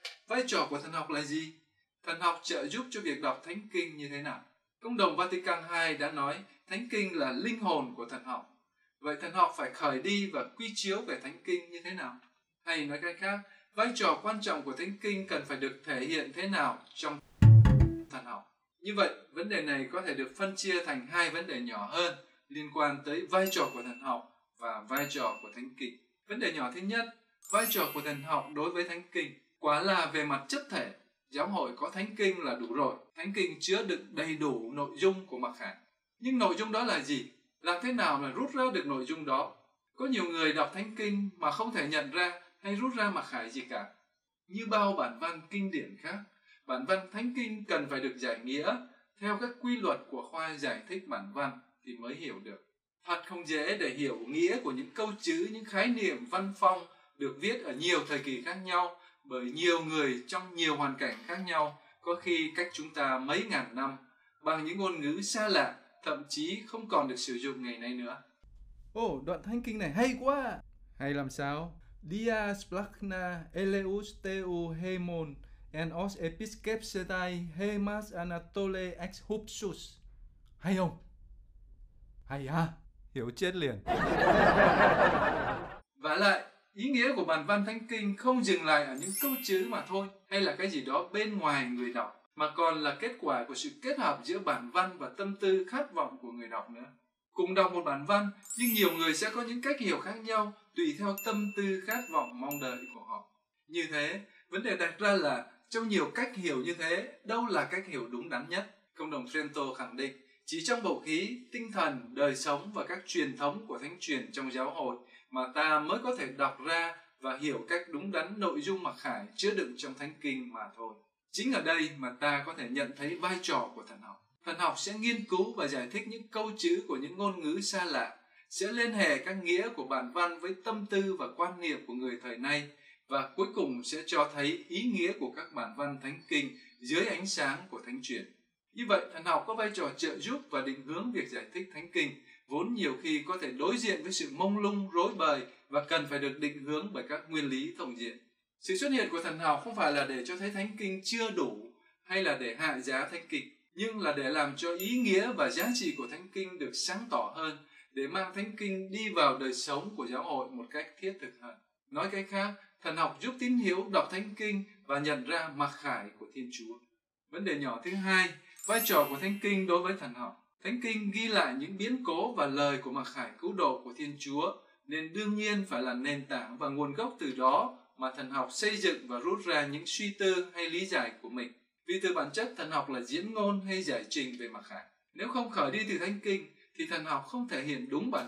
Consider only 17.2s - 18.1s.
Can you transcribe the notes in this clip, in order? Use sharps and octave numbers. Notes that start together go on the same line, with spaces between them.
A2
G#2 C3
E4